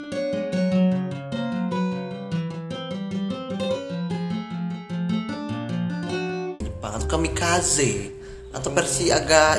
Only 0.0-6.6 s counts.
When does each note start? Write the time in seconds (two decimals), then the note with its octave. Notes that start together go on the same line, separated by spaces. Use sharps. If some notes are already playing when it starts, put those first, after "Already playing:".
Already playing: D4
0.12 B3 C#5
0.33 G#3
0.52 F#3 C#5
0.72 F#3
0.92 C#3
1.11 C#3
1.32 A#3 C5
1.52 F#3
1.71 F#3 B4
1.92 C#3
2.11 G3
2.31 E3
2.50 E3
2.70 C4
2.91 G3
3.11 G3
3.30 C4
3.50 G3
3.60 C5
3.70 C#4 B4
3.90 F3
4.10 F3 G#4
4.30 A3
4.50 F3
4.70 A3
4.89 F3
5.09 A3
5.29 D4
5.49 A#2
5.69 F3
5.90 D4
6.03 F4
6.08 F3 F#4
6.29 D4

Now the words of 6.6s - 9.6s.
Jepang atau kamikaze atau versi agak